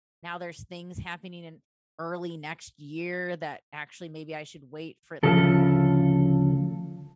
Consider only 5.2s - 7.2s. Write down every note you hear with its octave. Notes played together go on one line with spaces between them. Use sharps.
D2 C#3 F3 A4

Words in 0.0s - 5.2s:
now there's things happening in early next year that actually maybe I should wait for.